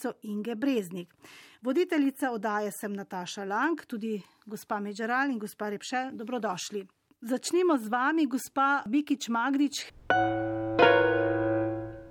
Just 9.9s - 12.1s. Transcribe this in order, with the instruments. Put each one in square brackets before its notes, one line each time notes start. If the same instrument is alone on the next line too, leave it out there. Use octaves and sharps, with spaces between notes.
[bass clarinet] A2 [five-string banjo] F#5
[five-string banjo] F4 A#4 [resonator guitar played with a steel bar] B4 C#5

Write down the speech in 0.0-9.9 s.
Inge Breznik. Voditeljica odaje sem Nataša Lang, tudi gospa Međeral in gospa Repše, dobrodošli. Začnimo z vami, gospa Bikič Magdič,